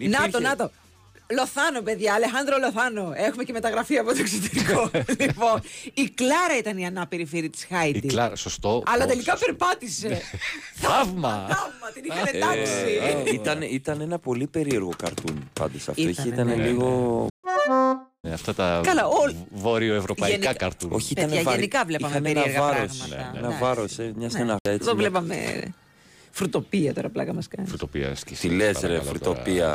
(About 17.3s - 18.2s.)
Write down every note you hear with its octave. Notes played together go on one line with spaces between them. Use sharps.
F#4
D5
C4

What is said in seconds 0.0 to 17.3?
Να το, Υπήρχε. να το. Λοθάνο, παιδιά, Αλεχάνδρο Λοθάνο. Έχουμε και μεταγραφή από το εξωτερικό. λοιπόν, η Κλάρα ήταν η ανάπηρη φίλη της Χάιτι. Η Κλάρα, σωστό. Αλλά Ω, τελικά σωστό. περπάτησε. Θαύμα! Θαύμα, την είχαν Ε, τάξει. ε, ήταν, ήταν ένα πολύ περίεργο καρτούν πάντως αυτό. Ήτανε, Ήταν ναι. λίγο.